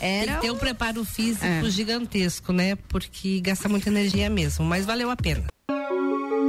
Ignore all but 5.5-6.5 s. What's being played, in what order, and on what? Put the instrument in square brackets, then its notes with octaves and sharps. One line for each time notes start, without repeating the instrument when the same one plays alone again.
[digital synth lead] C#4 [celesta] D5
[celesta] F#4
G#4
A4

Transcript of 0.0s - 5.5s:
Era Tem que ter um preparo físico é. gigantesco, né? Porque gasta muita energia mesmo, mas valeu a pena.